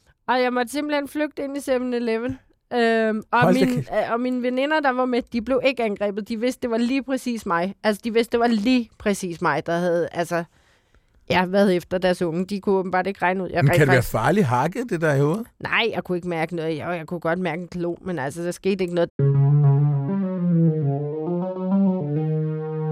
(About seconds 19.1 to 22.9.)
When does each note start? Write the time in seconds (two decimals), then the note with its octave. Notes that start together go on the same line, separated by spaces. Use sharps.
19.19 C#3
19.34 C#3
19.49 D3
19.63 C#3
19.78 D3
19.93 C#3
20.08 G3
20.23 F#3
20.38 F3
20.52 E3
20.68 D#3
20.82 C#3
20.98 D3
21.12 D#3
21.27 F3
21.42 F#3
21.56 F#3
21.71 G3
21.87 F#3
22.00 D3
22.16 D#3